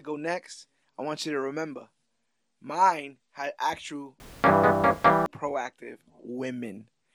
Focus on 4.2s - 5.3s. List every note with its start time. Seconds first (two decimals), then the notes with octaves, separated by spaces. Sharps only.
4.44 G2 E3 G3 A#3 C#4
4.64 G#3 B3
4.84 A#3 C#4
5.04 E3 G3 A#3 C#4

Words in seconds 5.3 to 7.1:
proactive women,